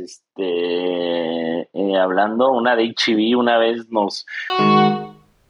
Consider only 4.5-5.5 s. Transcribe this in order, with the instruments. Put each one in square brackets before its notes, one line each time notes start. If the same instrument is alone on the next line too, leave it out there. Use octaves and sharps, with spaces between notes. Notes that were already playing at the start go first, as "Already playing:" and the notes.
Already playing: [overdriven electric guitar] F#4
[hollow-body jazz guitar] D#3 G#3